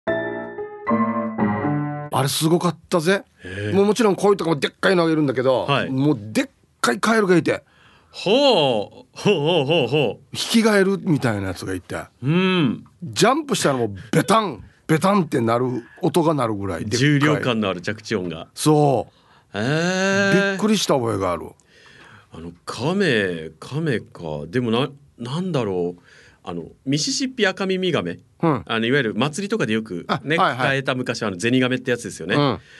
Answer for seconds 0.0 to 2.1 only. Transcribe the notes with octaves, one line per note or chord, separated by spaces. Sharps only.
A#1 E4 A6
G#4
A2 A#3 D5 C6 B6
B1 G#2
D3